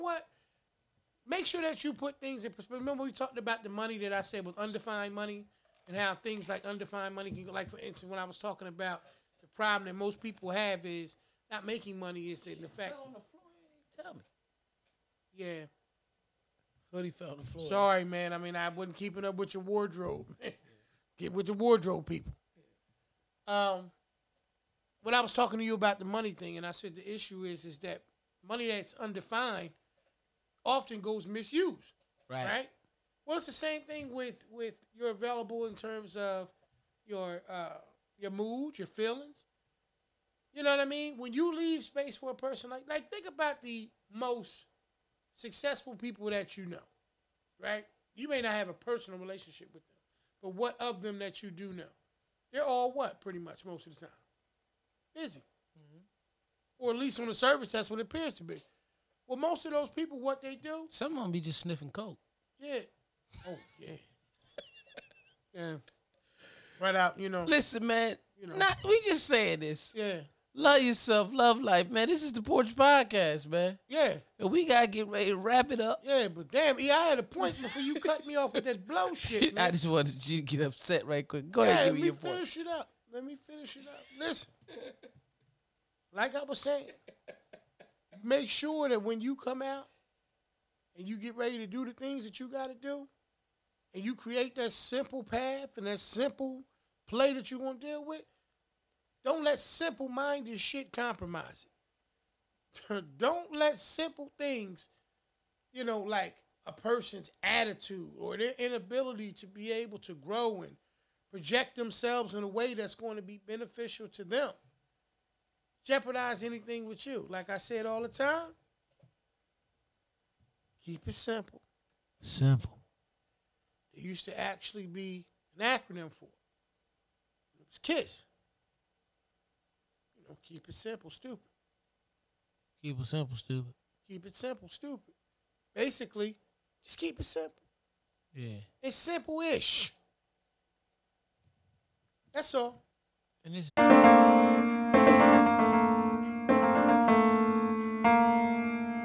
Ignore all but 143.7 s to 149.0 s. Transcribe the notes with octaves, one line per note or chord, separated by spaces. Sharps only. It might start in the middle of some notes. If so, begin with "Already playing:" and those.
A#3 D4
A3 C4
A#3
A3 C4
A3 C4
A#3 D4
A#3
A#3
A3
A#3
A3 C4
A#3
A#3 D4
A#3
A3
A#3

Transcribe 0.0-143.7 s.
what? Make sure that you put things in perspective. Remember we talked about the money that I said was undefined money and how things like undefined money can go. Like for instance, when I was talking about the problem that most people have is not making money is the, the fact. on the floor. Tell me. Yeah. Hoodie fell on the floor. Sorry, man. I mean, I wasn't keeping up with your wardrobe. Get with the wardrobe people. Um, when I was talking to you about the money thing, and I said the issue is is that money that's undefined often goes misused. right. Right. Well, it's the same thing with with you're available in terms of your uh, your mood, your feelings. You know what I mean? When you leave space for a person like like think about the most successful people that you know, right? You may not have a personal relationship with them, but what of them that you do know? They're all what pretty much most of the time busy, mm-hmm. or at least on the surface, that's what it appears to be. Well, most of those people, what they do, Some of them be just sniffing coke. yeah. Oh yeah. yeah. Right out, you know. Listen, man. You know. Not we just saying this. Yeah. Love yourself, love life, man. This is the Porch Podcast, man. Yeah, And we gotta get ready to wrap it up. yeah, but damn, E, I had a point before you cut me off with that blow shit, man. I just wanted you to get upset right quick. Go yeah, ahead, give me your point. Let me finish it up. Let me finish it up. Listen, like I was saying, make sure that when you come out and you get ready to do the things that you got to do, and you create that simple path and that simple play that you want to deal with, don't let simple minded shit compromise it. don't let simple things, you know, like a person's attitude or their inability to be able to grow and project themselves in a way that's going to be beneficial to them jeopardize anything with you. Like I said all the time, keep it simple. Simple. There used to actually be an acronym for it. It was KISS. Keep it simple, stupid. Keep it simple, stupid. Keep it simple, stupid. Basically, just keep it simple. Yeah. It's simple-ish. That's all. And this